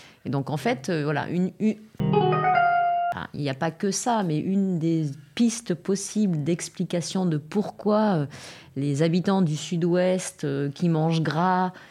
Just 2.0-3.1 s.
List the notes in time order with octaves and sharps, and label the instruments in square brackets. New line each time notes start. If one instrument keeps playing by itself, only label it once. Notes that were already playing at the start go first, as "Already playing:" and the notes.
Already playing: [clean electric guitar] C2 C3 D#3
G#4
F#4
D#5
F#5
F5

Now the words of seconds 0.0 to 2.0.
Et donc en fait, euh, voilà, il